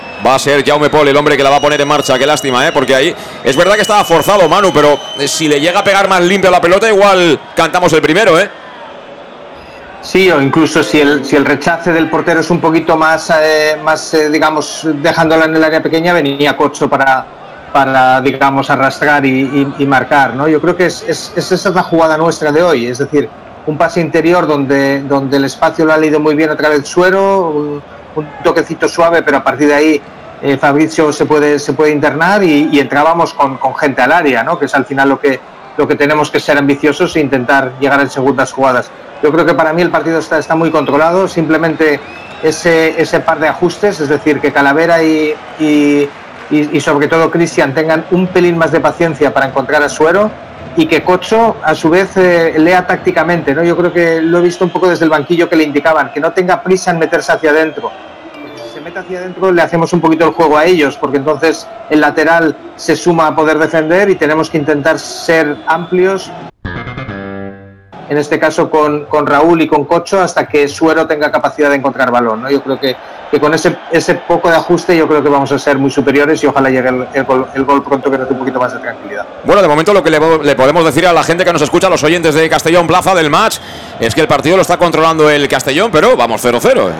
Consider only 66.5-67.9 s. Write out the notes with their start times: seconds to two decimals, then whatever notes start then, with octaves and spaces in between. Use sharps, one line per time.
66.65 F2
66.76 A#2
66.86 B2
66.97 C3
67.08 G2